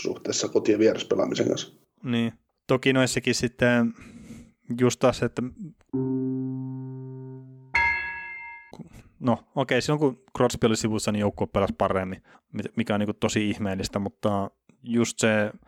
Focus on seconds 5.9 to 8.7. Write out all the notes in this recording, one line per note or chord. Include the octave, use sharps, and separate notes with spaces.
C3
A#5 G#6 C7 E7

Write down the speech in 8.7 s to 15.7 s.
no okei, okay, silloin kun Crosby oli sivussa, niin joukkue pelasi paremmin, mikä on niin tosi ihmeellistä, mutta just se,